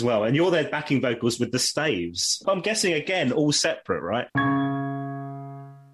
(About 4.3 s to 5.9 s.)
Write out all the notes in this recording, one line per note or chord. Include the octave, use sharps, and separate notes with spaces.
C#3 C#6 G#6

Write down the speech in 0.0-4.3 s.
well, and you're there backing vocals with the Staves. I'm guessing again all separate, right?